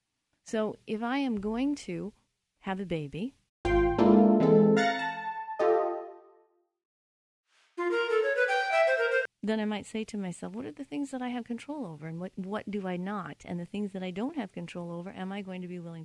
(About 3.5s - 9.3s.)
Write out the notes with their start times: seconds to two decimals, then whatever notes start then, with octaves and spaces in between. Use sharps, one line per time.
3.65 G#1 F4 G5 C6
3.98 G#3 A#3 D4 E4 F4 A4
4.40 E3 G#3 C4 A4
4.77 F5 A#5 F#6 A6 A#6 C#7
4.99 A5
5.59 F4 G4 A4 D#5
7.78 F4
7.91 A#4
8.10 A4
8.23 C#5
8.36 B4
8.48 G5
8.72 E5
8.87 C5
8.98 A#4
9.11 C5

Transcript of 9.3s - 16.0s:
then I might say to myself, what are the things that I have control over and what, what do I not? And the things that I don't have control over, am I going to be willing